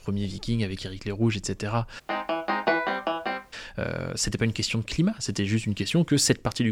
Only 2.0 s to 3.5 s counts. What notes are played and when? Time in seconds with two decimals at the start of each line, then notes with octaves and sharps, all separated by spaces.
2.09 G#3 C4 D#4
2.29 E3
2.48 G#3 C4 D#4
2.67 E3 B4
2.87 G3 C4
3.07 E3
3.26 G3 C4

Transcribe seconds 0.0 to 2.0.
premiers Vikings avec Éric les Rouges, etc.